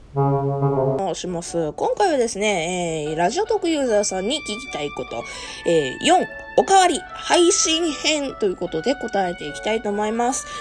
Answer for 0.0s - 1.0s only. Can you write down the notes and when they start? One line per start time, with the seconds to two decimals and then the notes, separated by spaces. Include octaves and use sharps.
0.15 C#3
0.62 C#3
0.76 C3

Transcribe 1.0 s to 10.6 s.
申します。今回はですね、えー、ラジオトークユーザーさんに聞きたいこと、えー、4、おかわり配信編ということで答えていきたいと思います。